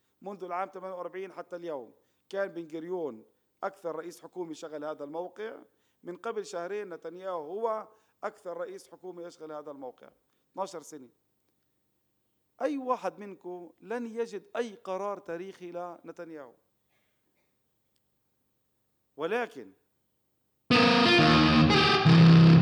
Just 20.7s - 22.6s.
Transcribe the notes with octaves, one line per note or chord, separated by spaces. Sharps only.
B3 A#4
F4
D#2 D#3
G4 G#4
C3 E3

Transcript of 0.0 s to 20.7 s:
منذ العام 48 حتى اليوم. كان بن جريون أكثر رئيس حكومي شغل هذا الموقع. من قبل شهرين نتنياهو هو أكثر رئيس حكومي يشغل هذا الموقع. 12 سنة. أي واحد منكم لن يجد أي قرار تاريخي لنتنياهو ولكن